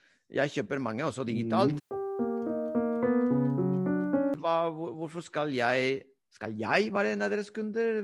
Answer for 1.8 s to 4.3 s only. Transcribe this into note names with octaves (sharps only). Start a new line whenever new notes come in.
G4
A#3
D#4
A#3
B3
C#3
F#3
D4
C#4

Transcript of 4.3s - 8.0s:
Mm. Hva, hvor, hvorfor skal jeg, skal jeg være en av deres kunder?